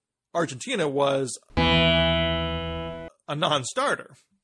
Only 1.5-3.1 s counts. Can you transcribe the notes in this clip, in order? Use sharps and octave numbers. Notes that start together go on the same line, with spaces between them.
D#2 E3 B3